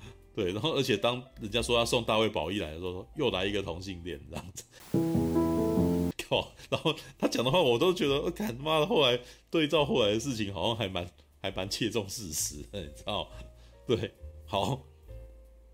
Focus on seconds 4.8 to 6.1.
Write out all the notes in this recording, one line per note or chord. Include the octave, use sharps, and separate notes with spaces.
E3
E2
E4
A3
F2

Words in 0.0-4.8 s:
对，然后而且当人家说要送大卫宝一来的时候，又来一个同性恋这样子，